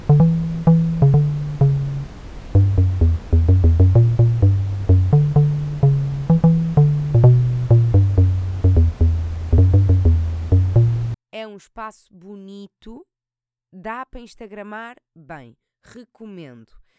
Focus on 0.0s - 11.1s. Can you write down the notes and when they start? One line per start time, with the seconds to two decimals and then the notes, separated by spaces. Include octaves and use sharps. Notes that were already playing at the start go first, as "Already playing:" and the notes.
0.09 D3
0.20 E3
0.67 E3
1.02 C#3
1.14 D3
1.61 C#3
2.55 G2
2.78 F#2
3.01 E2
3.33 E2
3.49 F#2
3.64 E2
3.80 F#2
3.95 A#2
4.19 A#2
4.42 G2
4.89 F#2
5.13 D3
5.36 D3
5.83 C#3
6.30 E3
6.44 E3
6.77 D3
7.15 A#2
7.24 B2
7.71 A#2
7.94 G2
8.18 F#2
8.64 F#2
8.77 E2
9.01 E2
9.53 E2
9.58 F#2
9.74 G2
9.89 F#2
10.05 E2
10.52 F#2
10.76 A#2